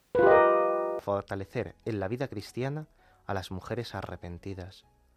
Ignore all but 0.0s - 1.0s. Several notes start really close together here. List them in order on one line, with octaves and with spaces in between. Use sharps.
B4 F4 G4 D#5 A#4